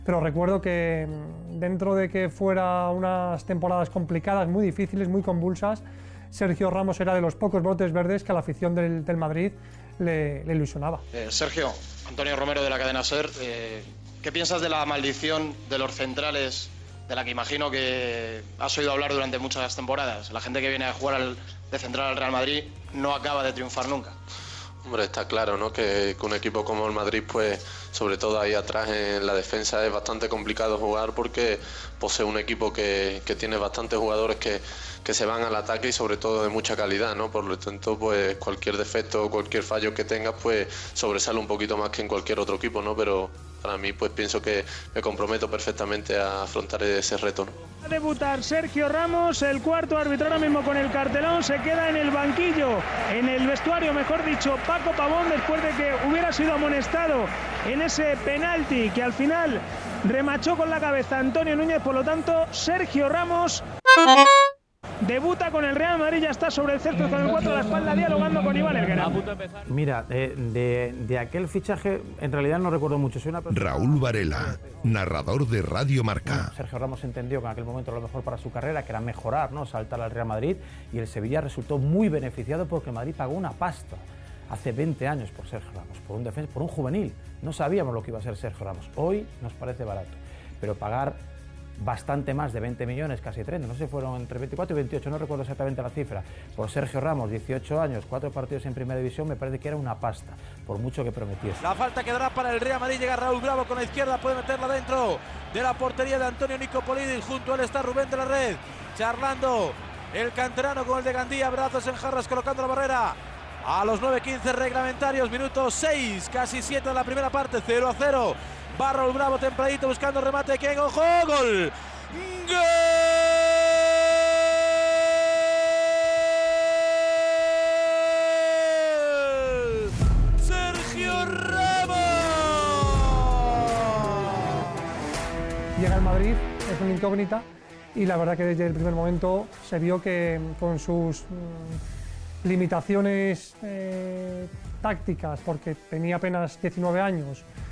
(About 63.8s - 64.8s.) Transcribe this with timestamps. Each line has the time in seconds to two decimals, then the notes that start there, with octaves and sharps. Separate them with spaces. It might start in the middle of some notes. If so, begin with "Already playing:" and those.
63.87 C5
63.97 E4
64.06 C4
64.15 C#4
64.25 C#5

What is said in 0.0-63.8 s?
Pero recuerdo que mm, dentro de que fuera unas temporadas complicadas, muy difíciles, muy convulsas, Sergio Ramos era de los pocos brotes verdes que a la afición del, del Madrid le, le ilusionaba. Eh, Sergio, Antonio Romero de la cadena SER, eh, ¿qué piensas de la maldición de los centrales de la que imagino que has oído hablar durante muchas temporadas? La gente que viene a jugar al- de central al Real Madrid no acaba de triunfar nunca. Hombre, está claro, ¿no? Que, que un equipo como el Madrid, pues, sobre todo ahí atrás en la defensa es bastante complicado jugar porque posee un equipo que, que tiene bastantes jugadores que, que se van al ataque y sobre todo de mucha calidad, ¿no? Por lo tanto, pues cualquier defecto o cualquier fallo que tengas, pues sobresale un poquito más que en cualquier otro equipo, ¿no? Pero para mí pues pienso que me comprometo perfectamente a afrontar ese reto. Va a debutar Sergio Ramos, el cuarto árbitro ahora mismo con el cartelón, se queda en el banquillo, en el vestuario, mejor dicho, Paco Pavón, después de que hubiera sido amonestado en ese penalti que al final remachó con la cabeza Antonio Núñez, por lo tanto, Sergio Ramos